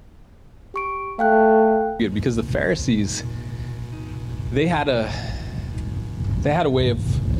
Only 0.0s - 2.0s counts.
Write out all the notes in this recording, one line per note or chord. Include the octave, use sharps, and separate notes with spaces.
G4 C#6 D7
A3 F5 G5 F#6